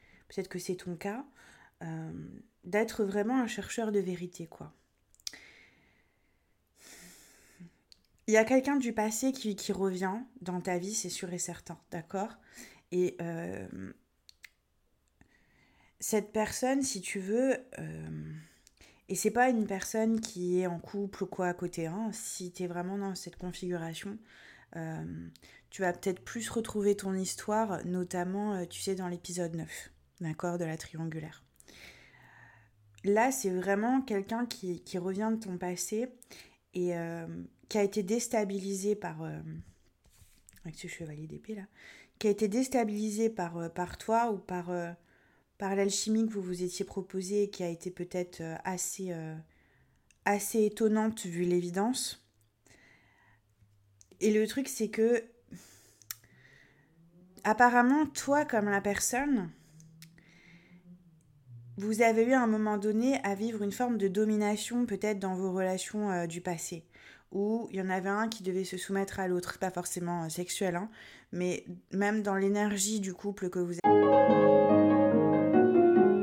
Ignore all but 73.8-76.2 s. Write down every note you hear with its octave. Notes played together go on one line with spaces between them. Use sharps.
G#2 G#4
C#5
C5
D#3 G#3 C5
C#5
G#2 D#5
C#5
D#3 G#3 A#4
C5
A#2 F#4
F4
G#3 F#4